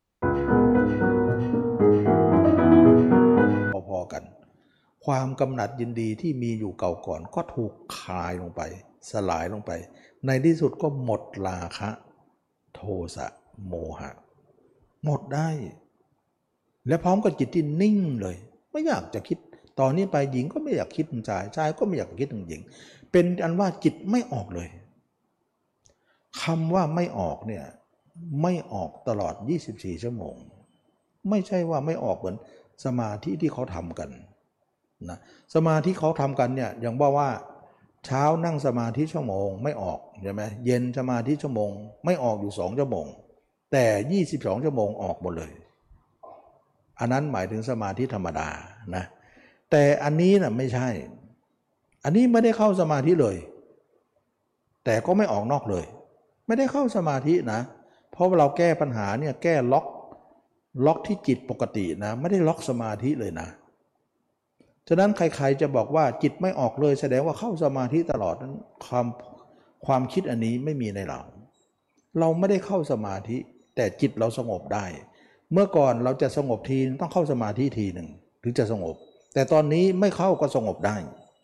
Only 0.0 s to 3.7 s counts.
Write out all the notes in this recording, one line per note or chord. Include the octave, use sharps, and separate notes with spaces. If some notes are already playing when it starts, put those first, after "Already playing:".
C#2 B4
B2 G#3 B3 A#4
G#2 B4
F#3 B3 A#4
B2
A#3
G#2 G#4
E3 A#3 F#4
F#2 E4
D#4
E3 B3 E4
E4
B2 G#4
F#3 B3 A#4
G#2 B4